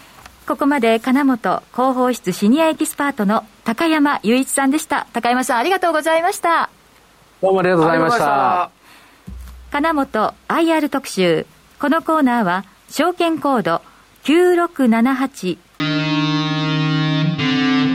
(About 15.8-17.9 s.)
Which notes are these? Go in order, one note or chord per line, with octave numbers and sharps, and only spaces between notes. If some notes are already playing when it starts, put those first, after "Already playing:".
Already playing: D#3 D4
C#4
D3 C4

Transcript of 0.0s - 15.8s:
ここまで金本広報室シニアエキスパートの高山雄一さんでした。高山さん、ありがとうございました。どうもありがとうございました。金本 IR 特集。このコーナーは、証券コード9678